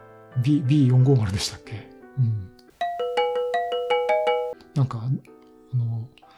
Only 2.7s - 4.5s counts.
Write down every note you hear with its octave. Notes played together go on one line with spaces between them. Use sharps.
F5
B4
B4 G#5
B4
F5
B4
B4 G#5
D#5 G#5
B4 G#5